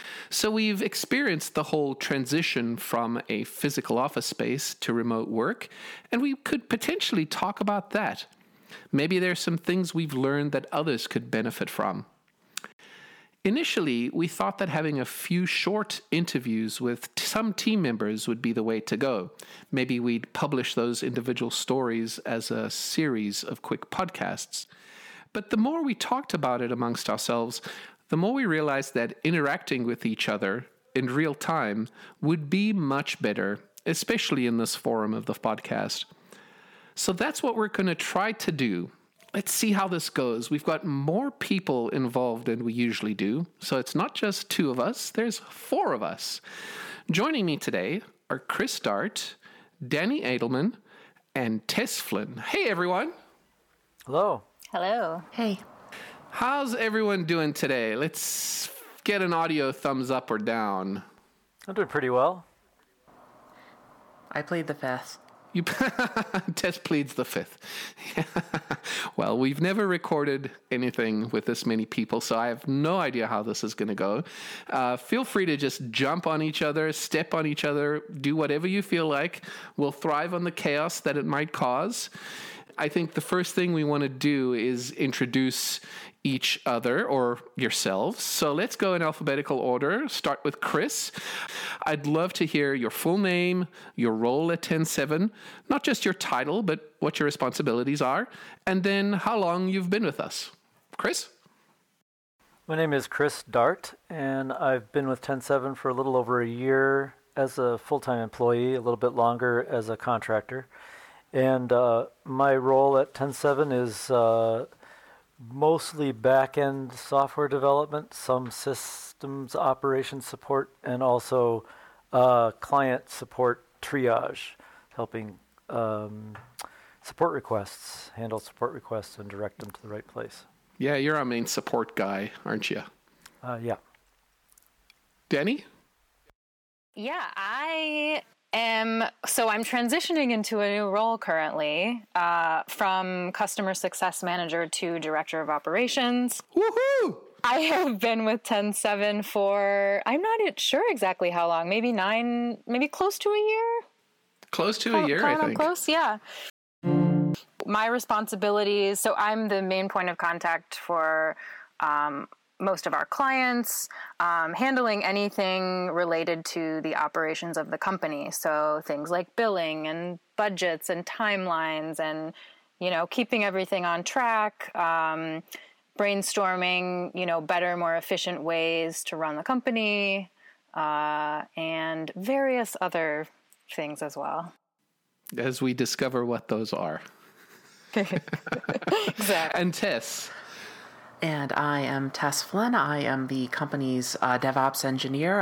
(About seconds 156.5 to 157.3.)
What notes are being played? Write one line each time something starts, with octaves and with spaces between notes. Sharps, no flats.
D3 F3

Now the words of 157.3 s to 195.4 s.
My responsibilities. So I'm the main point of contact for um, most of our clients, um, handling anything related to the operations of the company. So things like billing and budgets and timelines and, you know, keeping everything on track, um, brainstorming, you know, better, more efficient ways to run the company, uh, and various other things as well. As we discover what those are. exactly. And Tess, and I am Tess Flynn. I am the company's uh, DevOps engineer.